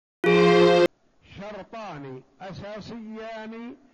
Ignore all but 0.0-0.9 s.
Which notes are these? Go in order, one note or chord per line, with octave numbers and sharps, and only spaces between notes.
F3 F4 G#4 C5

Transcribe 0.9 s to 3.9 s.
شرطان أساسيان